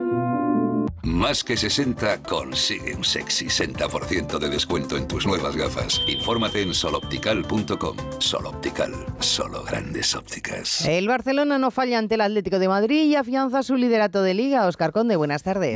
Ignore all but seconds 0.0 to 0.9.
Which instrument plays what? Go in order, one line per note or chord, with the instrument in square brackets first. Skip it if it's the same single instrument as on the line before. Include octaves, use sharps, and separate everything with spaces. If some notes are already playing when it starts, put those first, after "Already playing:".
Already playing: [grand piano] B3 [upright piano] F4
[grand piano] B2
D4
A3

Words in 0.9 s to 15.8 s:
Más que 60 consigue un sexy 60% de descuento en tus nuevas gafas. Infórmate en soloptical.com. Soloptical, solo grandes ópticas. El Barcelona no falla ante el Atlético de Madrid y afianza su liderato de liga. Oscar Conde, buenas tardes.